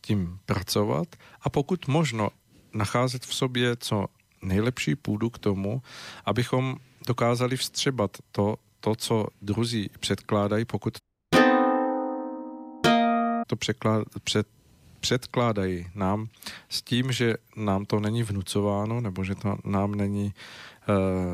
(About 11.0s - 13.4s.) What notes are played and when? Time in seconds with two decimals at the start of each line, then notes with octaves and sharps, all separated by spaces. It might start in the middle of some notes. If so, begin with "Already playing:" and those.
11.33 B3 C4 D#4 A4
12.84 A#3 D#5